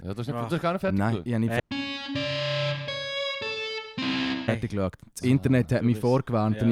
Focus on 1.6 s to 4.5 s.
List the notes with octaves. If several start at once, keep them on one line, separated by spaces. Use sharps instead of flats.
C#4
C#3 D5
C#5
A4
C4 E4